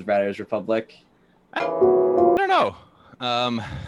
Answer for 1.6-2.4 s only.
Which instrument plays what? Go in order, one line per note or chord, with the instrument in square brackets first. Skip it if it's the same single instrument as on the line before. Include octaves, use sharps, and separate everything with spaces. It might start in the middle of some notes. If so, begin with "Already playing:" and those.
Already playing: [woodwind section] D#2 C#3 E3
[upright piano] F#4
F4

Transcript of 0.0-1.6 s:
Riders Republic? I